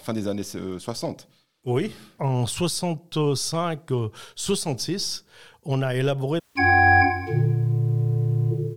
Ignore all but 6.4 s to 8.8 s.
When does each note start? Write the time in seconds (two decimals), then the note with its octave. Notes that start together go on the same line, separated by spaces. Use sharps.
6.57 F#2 F4 F#5 G5 G#6
7.29 A#2 D3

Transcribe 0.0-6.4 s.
fin des années 60. Euh, oui, en 65, 66, euh, on a élaboré